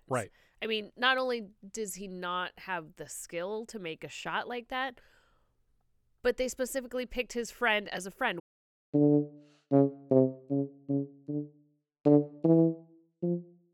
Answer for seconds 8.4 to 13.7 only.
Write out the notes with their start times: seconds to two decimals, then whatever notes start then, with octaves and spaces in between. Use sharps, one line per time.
8.94 D3
9.72 C#3
10.11 C3
10.50 C#3
10.89 C#3
11.28 D3
12.06 D3
12.44 E3
13.23 F3